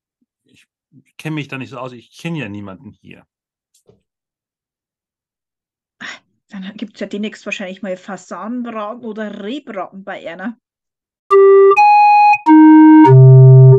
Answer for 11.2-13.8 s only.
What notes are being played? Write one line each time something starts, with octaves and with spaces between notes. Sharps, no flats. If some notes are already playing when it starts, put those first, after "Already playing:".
G4
G#5
D#4
C3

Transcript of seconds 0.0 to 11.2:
Ich kenne mich da nicht so aus, ich kenne ja niemanden hier. Dann gibt es ja demnächst wahrscheinlich mal Fasanenbraten oder Rehbraten bei einer.